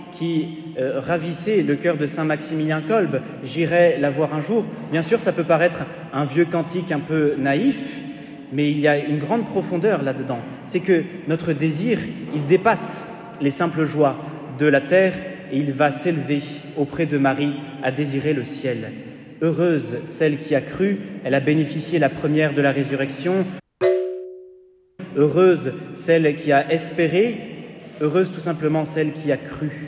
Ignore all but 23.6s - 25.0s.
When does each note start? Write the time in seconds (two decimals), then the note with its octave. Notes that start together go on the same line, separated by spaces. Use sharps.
23.81 F#4 C5 D5 E5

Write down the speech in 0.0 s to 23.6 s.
qui euh, ravissait le cœur de Saint Maximilien Kolb, j'irai la voir un jour. Bien sûr, ça peut paraître un vieux cantique un peu naïf, mais il y a une grande profondeur là-dedans. C'est que notre désir, il dépasse les simples joies de la terre et il va s'élever auprès de Marie à désirer le ciel. Heureuse celle qui a cru, elle a bénéficié la première de la résurrection.